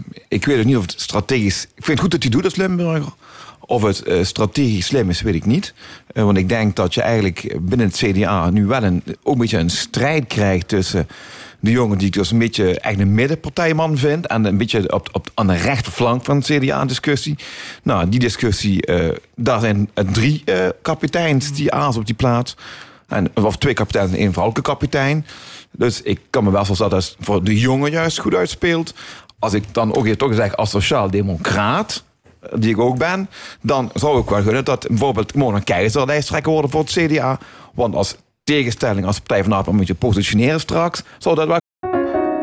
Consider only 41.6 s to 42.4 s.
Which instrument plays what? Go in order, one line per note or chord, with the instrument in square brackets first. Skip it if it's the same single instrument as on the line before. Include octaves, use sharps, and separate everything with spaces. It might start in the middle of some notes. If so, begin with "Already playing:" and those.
[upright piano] F#4
C#4 F4
D#4 F#4